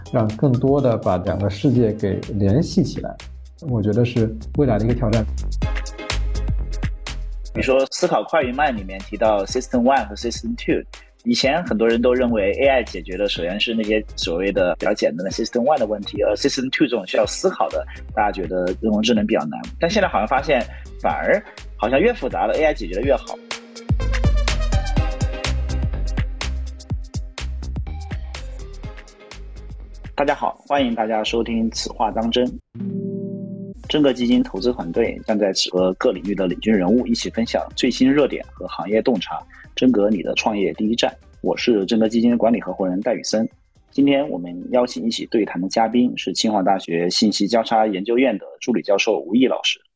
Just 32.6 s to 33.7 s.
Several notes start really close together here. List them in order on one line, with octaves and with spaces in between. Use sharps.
A#2 G3 F#3 E3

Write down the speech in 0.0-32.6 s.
让更多的把两个世界给联系起来？我觉得是未来的一个挑战。比如说《思考快与慢》里面提到 System One 和 System Two，以前很多人都认为 AI 解决的首先是那些所谓的比较简单的 System One 的问题，而 System Two 这种需要思考的，大家觉得人工智能比较难。但现在好像发现，反而 好像越复杂的 AI 解决的越好。大家好，欢迎大家收听《此话当真》。